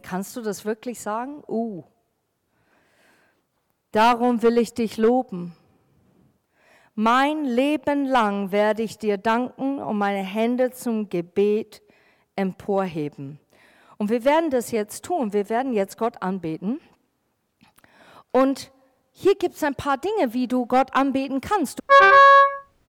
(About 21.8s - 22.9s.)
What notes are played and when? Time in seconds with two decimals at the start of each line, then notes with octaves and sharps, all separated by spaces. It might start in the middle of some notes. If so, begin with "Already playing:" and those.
21.90 C#5
22.01 G4
22.11 C#5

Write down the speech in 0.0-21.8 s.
Kannst du das wirklich sagen? Uh. Darum will ich dich loben. Mein Leben lang werde ich dir danken und meine Hände zum Gebet emporheben. Und wir werden das jetzt tun. Wir werden jetzt Gott anbeten. Und hier gibt es ein paar Dinge, wie du Gott anbeten kannst.